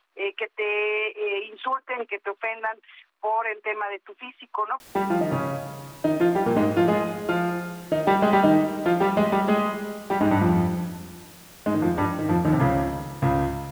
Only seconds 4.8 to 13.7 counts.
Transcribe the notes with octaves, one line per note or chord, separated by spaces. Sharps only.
G3 G4
F3 F4
D#3 D#4
C#3 C#4
D#3 D#4
F3 F4
G3 G4
A#2 A#3
G#2 G#3
F3 F4
G#3 G#4
F3 F4
D#3 D#4
G3 G4
G#3 G#4
G3 G4
D#3 D#4
F3 F4
G3 G4
G#3 G#4
G3 G4
G#3 G#4
G3 G4
G#2 G#3
G2 G3
F2 F3
G#2 G#3
D#3
F2 F3
G2 G3
D#3
F2 F3
D#2 D#3
C3
C#2 C#3
C#2 C#3